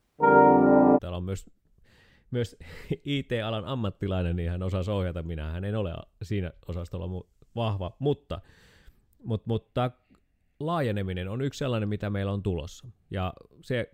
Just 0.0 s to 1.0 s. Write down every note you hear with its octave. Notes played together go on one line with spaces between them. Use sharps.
F2 D3 G3 A#4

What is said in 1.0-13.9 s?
täällä on myös, myös IT-alan ammattilainen, niin hän osaa ohjata. Minähän en ole siinä osastolla vahva, mutta, mutta, mutta laajeneminen on yksi sellainen, mitä meillä on tulossa. Ja se